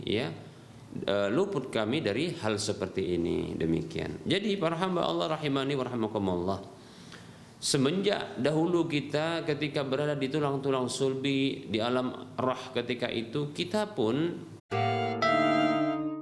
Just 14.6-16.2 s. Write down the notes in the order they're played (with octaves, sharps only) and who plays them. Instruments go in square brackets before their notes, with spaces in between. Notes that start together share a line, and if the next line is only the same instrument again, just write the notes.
[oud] A2 A#3 G4 [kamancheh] F5 F#5
[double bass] D3 D#4 [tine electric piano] E5 [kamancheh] F5 G5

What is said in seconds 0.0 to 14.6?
Ya. E, luput kami dari hal seperti ini demikian. Jadi para hamba Allah rahimani warahmatullah Semenjak dahulu kita ketika berada di tulang-tulang sulbi di alam roh ketika itu kita pun